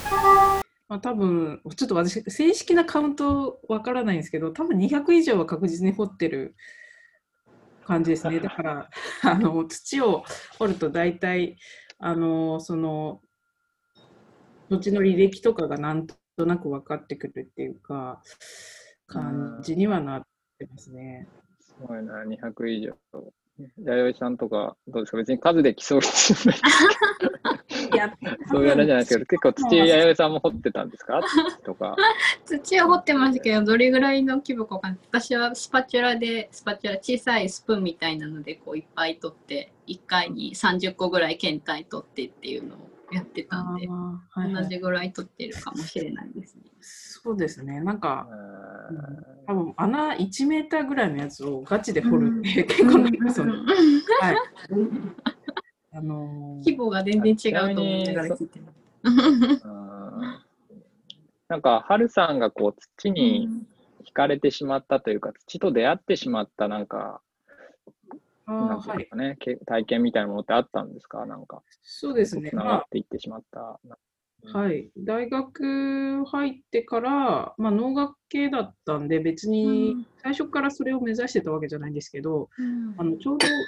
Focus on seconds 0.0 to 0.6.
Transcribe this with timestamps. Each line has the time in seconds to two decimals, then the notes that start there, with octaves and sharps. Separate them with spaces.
0.05 G#5
0.11 G4
0.17 A5
0.23 G4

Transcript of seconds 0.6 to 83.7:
まあ、多分ちょっと私、正式なカウントわからないんですけど、多分200以上は確実に掘ってる 感じですね。だから、あの土を掘ると大体、あのその土地の履歴とかがなんとなく分かってくるっていうか、感じにはなってますね。すごいな、200以上。弥生さんとか、どうですか？別に数で競う必要ないそういうあれじゃないですけど、結構土弥生さんも掘ってたんですか？とか。土は掘ってましたけど、どれぐらいの規模かわかんない。私はスパチュラで、スパチュラ、小さいスプーンみたいなので、こういっぱい取って、1回に30個ぐらい検体取ってっていうのをやってたんで、はいはい、同じぐらい取ってるかもしれないですね。そうですね。なんか、多分穴1メーターぐらいのやつをガチで掘るって、結構なりますよね。はい。あのー、規模が全然違うと思うがら聞いてなんか、はるさんがこう土に惹かれてしまったというか、土と出会ってしまったなんかなんかね、はい、体験みたいなものってあったんですか？なんか。そうですね。つながっていってしまった。はい。大学入ってから、まあ、農学系だったんで、別に最初からそれを目指してたわけじゃないんですけど、うん、あのちょうど